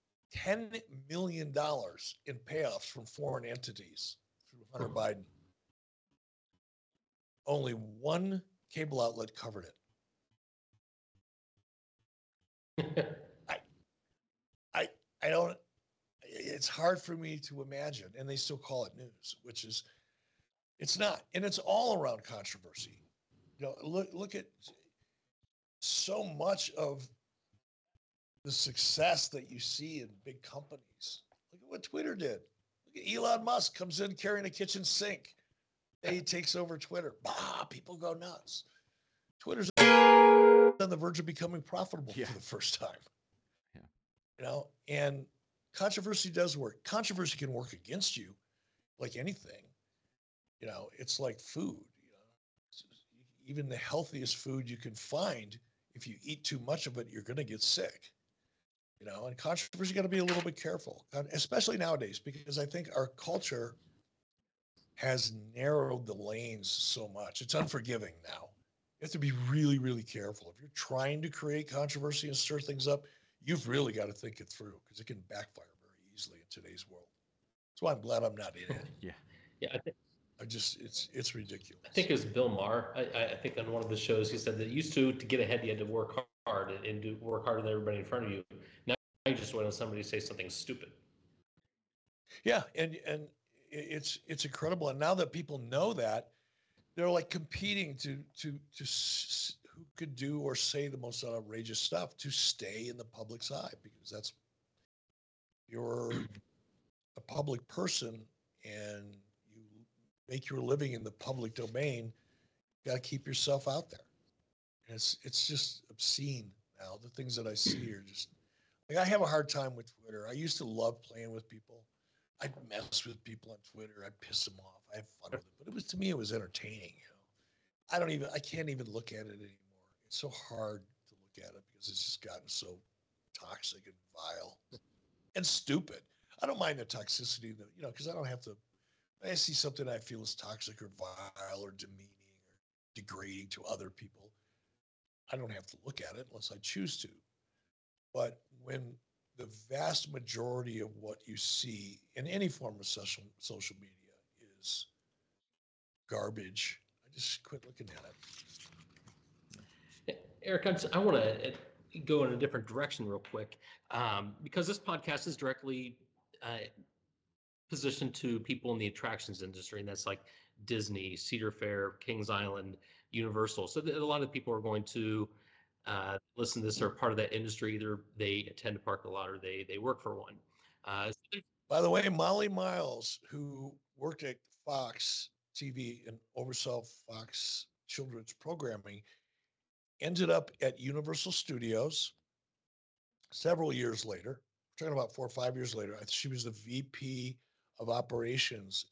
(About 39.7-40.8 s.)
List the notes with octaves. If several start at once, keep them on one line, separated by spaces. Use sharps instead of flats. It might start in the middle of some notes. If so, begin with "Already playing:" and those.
A#3 G#4 A#4 B4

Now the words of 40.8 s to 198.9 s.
on the verge of becoming profitable yeah. for the first time. Yeah. You know, and controversy does work. Controversy can work against you, like anything. You know, it's like food. You know, even the healthiest food you can find, if you eat too much of it, you're going to get sick. You know, and controversy got to be a little bit careful, especially nowadays, because I think our culture has narrowed the lanes so much. It's unforgiving now. You have to be really, really careful. If you're trying to create controversy and stir things up, you've really got to think it through because it can backfire very easily in today's world. That's why I'm glad I'm not in it. yeah. Yeah. I, think, I just, it's, it's ridiculous. I think it was Bill Maher. I, I think on one of the shows, he said that used to, to get ahead, you had to work hard and, do work harder than everybody in front of you. Now you just wait on somebody to say something stupid. Yeah. And, and it's, it's incredible. And now that people know that, they're like competing to, to, to, who could do or say the most outrageous stuff to stay in the public's eye because that's you're a public person and you make your living in the public domain you got to keep yourself out there and it's it's just obscene now the things that i see are just like i have a hard time with twitter i used to love playing with people i'd mess with people on twitter i'd piss them off i have fun with it but it was to me it was entertaining you know i don't even i can't even look at it anymore it's so hard to look at it because it's just gotten so toxic and vile and stupid. I don't mind the toxicity that you know because I don't have to. I see something I feel is toxic or vile or demeaning or degrading to other people. I don't have to look at it unless I choose to. But when the vast majority of what you see in any form of social social media is garbage, I just quit looking at it. Eric, I'm, i want to uh, go in a different direction real quick um, because this podcast is directly uh, positioned to people in the attractions industry, and that's like Disney, Cedar Fair, Kings Island, Universal. So a lot of people are going to uh, listen to this or part of that industry. Either they attend a park a lot or they they work for one. Uh, By the way, Molly Miles, who worked at Fox TV and oversaw Fox children's programming, ended up at Universal Studios several years later. We're talking about four or five years later. She was the VP of operations